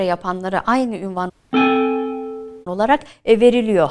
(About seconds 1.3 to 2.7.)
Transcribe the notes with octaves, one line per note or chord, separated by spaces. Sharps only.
C4 A4 G5 G#5